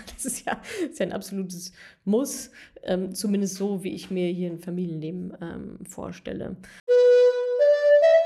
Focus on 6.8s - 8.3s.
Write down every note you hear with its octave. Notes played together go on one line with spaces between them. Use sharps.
B4
D5
E5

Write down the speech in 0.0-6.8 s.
Das ist ja, ist ja ein absolutes Muss, ähm, zumindest so, wie ich mir hier ein Familienleben ähm, vorstelle.